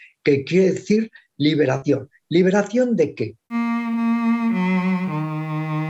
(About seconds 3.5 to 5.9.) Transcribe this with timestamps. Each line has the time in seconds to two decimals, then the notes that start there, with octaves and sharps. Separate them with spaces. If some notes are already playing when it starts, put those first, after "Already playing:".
Already playing: A#3
3.96 A#3
4.53 F#3
5.11 D#3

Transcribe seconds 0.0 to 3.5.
que quiere decir liberación. ¿Liberación de qué?